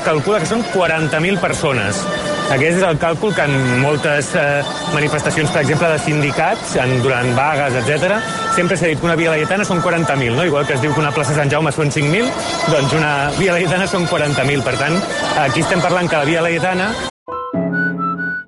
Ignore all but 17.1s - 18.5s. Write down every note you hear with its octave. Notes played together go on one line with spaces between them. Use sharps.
B4 C6 E6
F1 F2 C#3 E5
F#6
E6
F#6